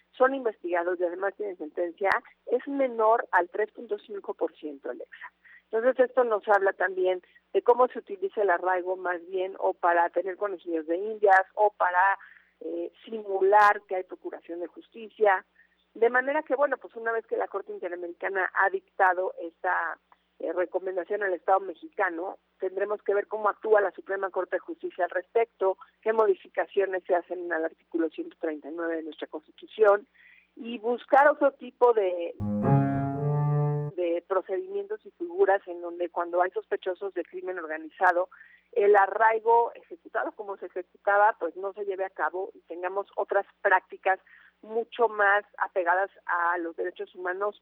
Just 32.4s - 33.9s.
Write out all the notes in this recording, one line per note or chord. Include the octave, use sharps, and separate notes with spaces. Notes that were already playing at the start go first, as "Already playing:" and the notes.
Already playing: G#2
C#3
D3